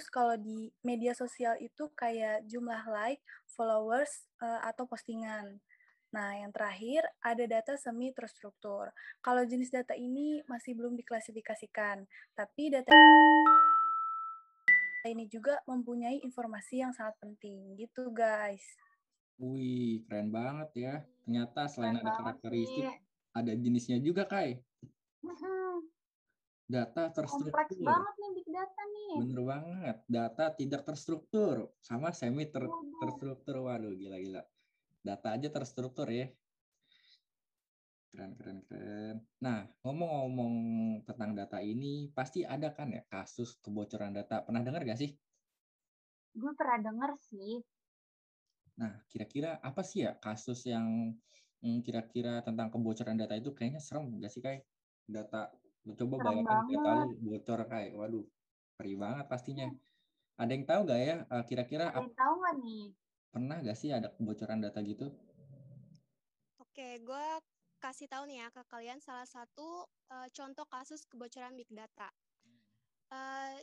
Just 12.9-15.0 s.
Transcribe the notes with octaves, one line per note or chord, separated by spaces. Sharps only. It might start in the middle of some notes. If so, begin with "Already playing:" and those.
D#4 D5 A5 A#6 F#7
E6
B6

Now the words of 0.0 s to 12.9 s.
kalau di media sosial itu kayak jumlah like, followers, eh, atau postingan. Nah, yang terakhir ada data semi terstruktur. Kalau jenis data ini masih belum diklasifikasikan, tapi data